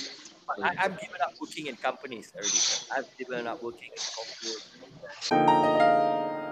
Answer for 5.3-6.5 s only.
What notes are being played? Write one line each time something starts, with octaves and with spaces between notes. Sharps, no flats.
D3 F3 A#3 D#4 G5
A#5
D#5
D#5
F5